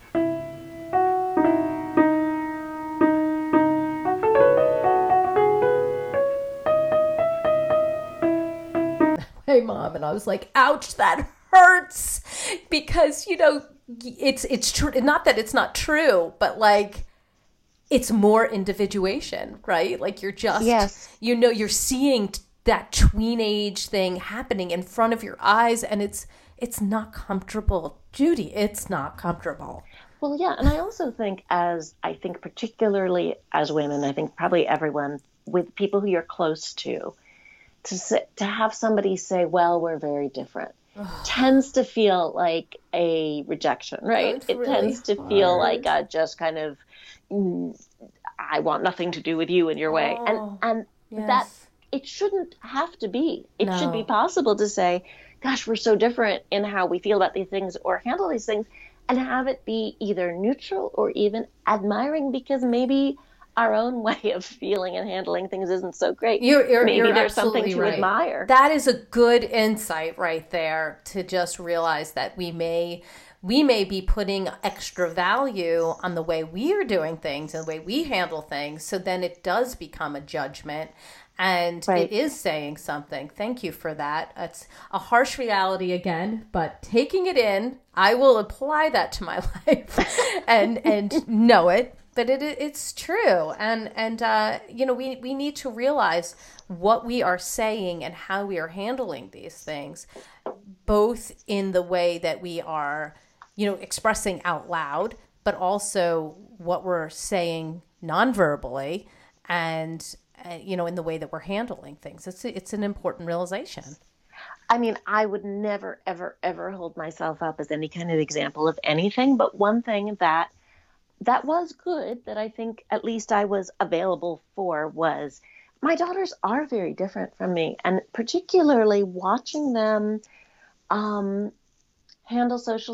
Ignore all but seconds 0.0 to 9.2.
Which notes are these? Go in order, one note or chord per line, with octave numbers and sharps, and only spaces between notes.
E4
F#4
D#4
E4
D#4
D#4
D#4
F#4
A4
C#5
B4
D#5
F#4
F#4
F#4
G#4
B4
C#5
D#5
D#5
E5
D#5
D#5
E4
E4
D#4